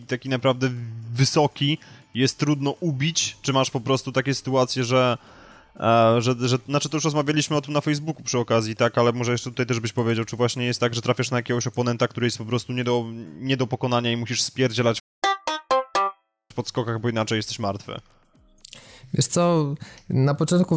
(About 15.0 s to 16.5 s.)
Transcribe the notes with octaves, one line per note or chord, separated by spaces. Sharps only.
G4
D#4
C4
G3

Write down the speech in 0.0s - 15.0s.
taki naprawdę wysoki, jest trudno ubić, czy masz po prostu takie sytuacje, że, e, że, że znaczy to już rozmawialiśmy o tym na Facebooku przy okazji, tak, ale może jeszcze tutaj też byś powiedział, czy właśnie jest tak, że trafiasz na jakiegoś oponenta, który jest po prostu nie do, nie do pokonania i musisz spierdzielać